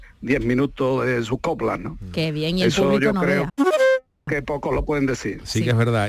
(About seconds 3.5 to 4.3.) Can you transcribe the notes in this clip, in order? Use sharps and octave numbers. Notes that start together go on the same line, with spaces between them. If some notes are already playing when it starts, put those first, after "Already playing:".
C#4
F#4
D#5
C5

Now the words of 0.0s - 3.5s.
10 minutos de sus coplas, ¿no? Qué bien, y el Eso público yo no creo vea.